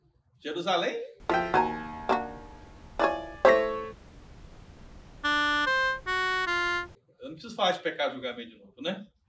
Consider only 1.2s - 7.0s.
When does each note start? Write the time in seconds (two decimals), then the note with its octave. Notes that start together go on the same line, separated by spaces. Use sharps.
1.29 F3 A4 E5 G5
1.54 D#2 F#4 C5 G#5 A#5
2.09 A#3 D4 F#4
2.99 E3 F3 C#5 D5 G#5
3.45 A3 E4 G4 C5 C#5 E5 A#6
5.24 D4
5.67 C5
6.07 F#4
6.47 F4